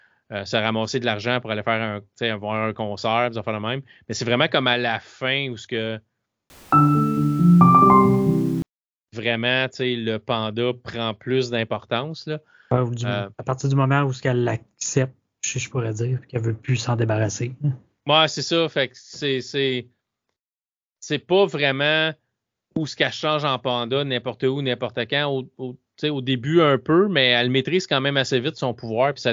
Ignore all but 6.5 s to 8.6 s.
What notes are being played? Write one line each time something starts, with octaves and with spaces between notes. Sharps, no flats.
D3 E6
A3
D3
F3
C3 D6
D6
G3
C6
C3
E3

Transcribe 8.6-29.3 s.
vraiment le panda prend plus d'importance. Là. Euh, à partir du moment où ce qu'elle l'accepte, je, pourrais dire, qu'elle veut plus s'en débarrasser. Ouais, c'est ça. Fait que c'est, c'est, c'est pas vraiment où ce qu'elle change en panda, n'importe où, n'importe quand. Au, début un peu, mais elle maîtrise quand même assez vite son pouvoir, puis ça